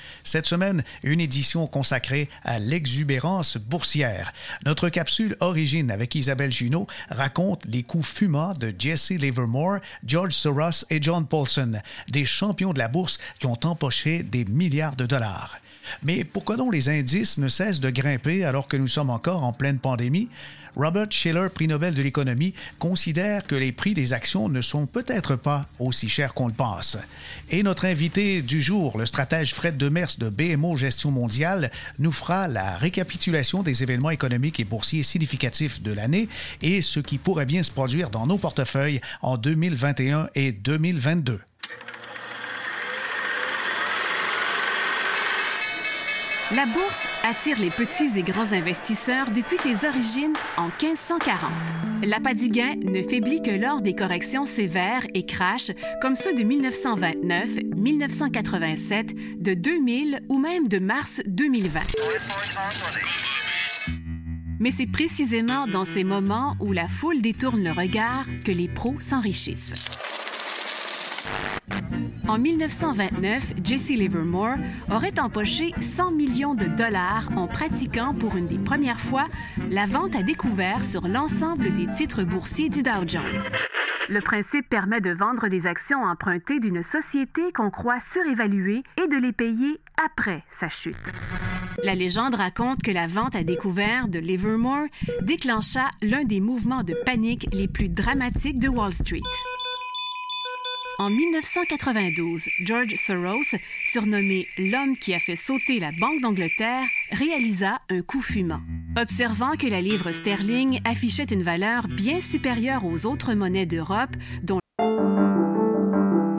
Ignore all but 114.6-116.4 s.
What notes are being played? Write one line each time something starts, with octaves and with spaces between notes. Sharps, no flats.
A3 F5
G2
G2
E3
A3
G2
G2
E3